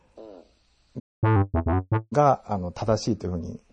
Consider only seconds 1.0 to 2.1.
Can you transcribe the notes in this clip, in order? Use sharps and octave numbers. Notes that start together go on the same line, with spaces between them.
A2
G2
E2
E2
F#2
A2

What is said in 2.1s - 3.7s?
が、あの、正しいというふうに